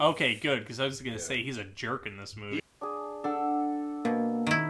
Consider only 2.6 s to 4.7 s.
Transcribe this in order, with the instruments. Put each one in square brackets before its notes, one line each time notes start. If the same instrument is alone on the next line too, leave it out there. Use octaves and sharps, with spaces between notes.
[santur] D4 G#4
[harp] D4 [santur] A4 F#5 E6
[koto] B2 [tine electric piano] A#3
[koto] D#3 E4